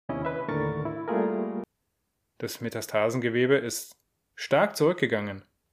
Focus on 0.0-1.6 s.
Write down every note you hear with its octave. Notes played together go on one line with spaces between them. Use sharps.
D#2 C3 C#4 E4 D#5
B4 E5
D#2 A2 D3 A#4 C#6 A6
E4
G3 A3 A#3 F4 G#4 A#4